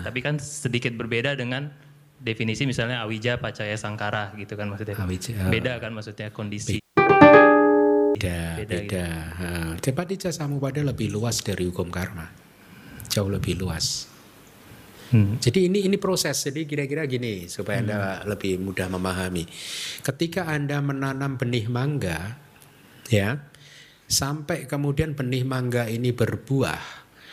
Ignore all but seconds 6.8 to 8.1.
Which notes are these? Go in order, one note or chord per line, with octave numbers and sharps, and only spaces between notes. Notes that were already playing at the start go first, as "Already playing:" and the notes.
G4
G4
D4
G#4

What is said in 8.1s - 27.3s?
Beda, beda. gitu. Ha, Cepatica samupada lebih luas dari hukum karma. Jauh lebih luas. Hmm. Jadi ini ini proses. Jadi kira-kira gini supaya Anda lebih mudah memahami. Ketika Anda menanam benih mangga ya, sampai kemudian benih mangga ini berbuah,